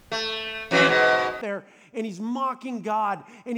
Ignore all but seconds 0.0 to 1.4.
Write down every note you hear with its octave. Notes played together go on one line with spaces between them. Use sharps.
A3
F2 E3 F#3
G#2 B2